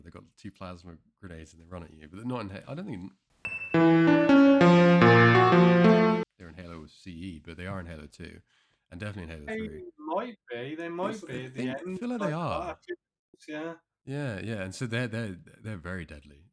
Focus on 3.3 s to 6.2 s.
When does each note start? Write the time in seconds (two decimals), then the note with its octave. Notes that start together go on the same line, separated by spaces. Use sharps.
3.45 E7
3.74 E3
4.07 D4
4.29 C#4
4.61 F3
5.01 A#2
5.35 F#4
5.52 F3
5.84 A3